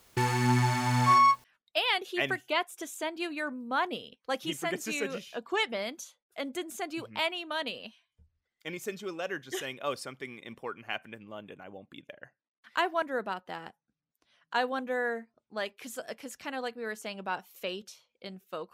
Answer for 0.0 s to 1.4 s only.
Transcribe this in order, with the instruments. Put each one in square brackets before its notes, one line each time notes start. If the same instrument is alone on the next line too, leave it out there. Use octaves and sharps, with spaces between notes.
[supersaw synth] B2 A5 C#7
[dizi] C#6